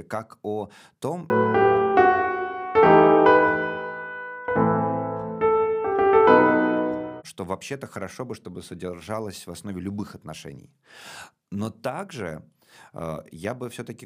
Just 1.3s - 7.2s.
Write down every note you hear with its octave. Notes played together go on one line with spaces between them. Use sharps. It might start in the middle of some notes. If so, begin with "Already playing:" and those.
Already playing: A2 F#3 A3 B4
G4
F#4
A4
E3 A3 D#4 G4
B4
B4
A2 E3 A3 C4 A4
A4
G4
G4
A4
B2 F#3 B3 D#4 B4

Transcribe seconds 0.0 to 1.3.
как о том,